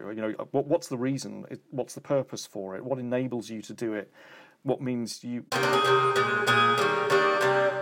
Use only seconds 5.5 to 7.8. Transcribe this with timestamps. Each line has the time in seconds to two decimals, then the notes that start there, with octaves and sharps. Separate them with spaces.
5.52 C3 D#3 A#3 C4
5.63 D4
5.73 G#4
5.84 C3 D#3 A#3
6.16 A#2 G#3
6.47 A#2 G#3 G#4
6.78 D#3 G3 A#3
7.10 D#3 G3 A#3 D4
7.41 C3 G3 A#3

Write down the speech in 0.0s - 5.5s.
You know, what, what's the reason? What's the purpose for it? What enables you to do it? What means you?